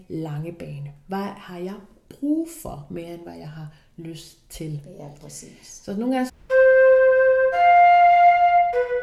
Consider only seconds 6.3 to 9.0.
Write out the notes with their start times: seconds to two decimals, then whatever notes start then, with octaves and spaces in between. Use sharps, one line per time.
6.50 C5
7.52 F5
8.73 B4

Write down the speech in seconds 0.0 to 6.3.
lange bane? Hvad har jeg brug for mere, end hvad jeg har lyst til? Ja, præcis. Så nogle gange